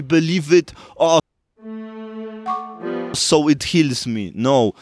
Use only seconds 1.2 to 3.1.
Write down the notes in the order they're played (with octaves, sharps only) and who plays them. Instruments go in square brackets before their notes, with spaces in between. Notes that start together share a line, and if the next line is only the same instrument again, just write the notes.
[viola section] A3
[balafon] F#5 C#6 D6
[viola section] F3 G3 B3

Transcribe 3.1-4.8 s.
so it heals me. No,